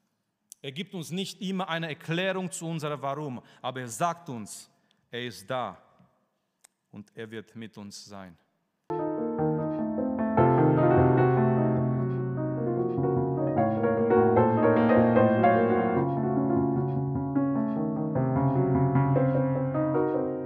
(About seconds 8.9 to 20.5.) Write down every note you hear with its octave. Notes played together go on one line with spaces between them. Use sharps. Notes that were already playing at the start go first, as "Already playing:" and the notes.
Already playing: D#3 F4 A4
D#4
A#3
D#3
D#4
A3
C4
A3
C3 F4 A4
D#3
D#4
F4
F#4
C3
C3 F#4
A3
D#4
C3
F#3
F#3
D#4
A#3
F4
F3 F#4
C#3
F#4 A#4
C#3
D#4 C#5
D#5
A2 C#5 F5
A#3
A#4 C#5
A#3
F#4 A#4
A2
A#2 A4 C5
D#4
A#4 C#5
A#3
C5 D#5
A#2
A2 C5 D#5
F#3
C#5 F5
A#3
F#4
F#3
C#3 F4
A3
F#4
C#4
F4
C#3
C#3 F#4
C#3
C#3
C#4
A3
D#3
D#3
C3
C#3
F#3
C#3
C#3
C4
C4
C4
D#4
D#4 F#4 A#4
C4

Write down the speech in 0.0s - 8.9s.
Er gibt uns nicht immer eine Erklärung zu unserem Warum, aber er sagt uns, er ist da und er wird mit uns sein.